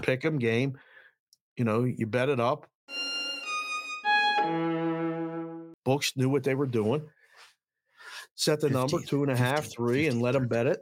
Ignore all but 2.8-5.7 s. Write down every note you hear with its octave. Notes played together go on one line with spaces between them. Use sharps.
F6
D#6
G#5
E3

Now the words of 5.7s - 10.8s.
Books knew what they were doing. Set the number 15, two and a half, 15, three, and let them bet it.